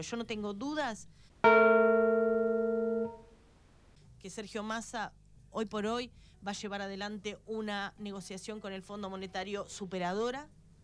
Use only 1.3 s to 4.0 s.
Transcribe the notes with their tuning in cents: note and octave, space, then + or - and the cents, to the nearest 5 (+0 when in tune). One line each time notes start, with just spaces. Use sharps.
A3 +0 A#4 -15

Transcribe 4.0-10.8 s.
que Sergio Massa hoy por hoy va a llevar adelante una negociación con el Fondo Monetario superadora,